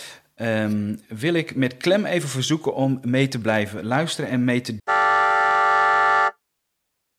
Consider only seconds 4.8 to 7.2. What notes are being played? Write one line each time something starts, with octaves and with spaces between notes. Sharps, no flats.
G4 A4 D5 F5